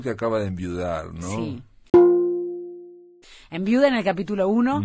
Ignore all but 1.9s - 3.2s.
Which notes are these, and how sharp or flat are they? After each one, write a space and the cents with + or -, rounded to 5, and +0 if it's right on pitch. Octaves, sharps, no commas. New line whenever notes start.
F4 +10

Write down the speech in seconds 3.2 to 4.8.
Enviuda en el capítulo 1.